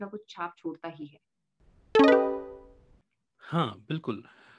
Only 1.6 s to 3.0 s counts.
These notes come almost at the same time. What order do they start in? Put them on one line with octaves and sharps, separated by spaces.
A4 C#4 D#5 B4 G4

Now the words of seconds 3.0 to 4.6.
हाँ बिल्कुल।